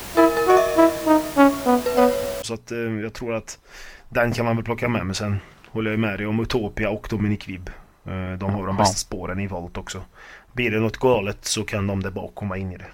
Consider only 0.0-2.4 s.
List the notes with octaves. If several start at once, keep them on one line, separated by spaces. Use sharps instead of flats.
E4 A#4
A#4
F#4 D#5
E5
E4
D#4
C#4
B3
B4
B3 C#5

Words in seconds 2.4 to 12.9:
Så att eh, jag tror att den kan man väl plocka med. Men sen håller jag med dig om Utopia och Dominic Vibb. De har de bästa spåren i volt också. Blir det något galet så kan de där bak komma in i det.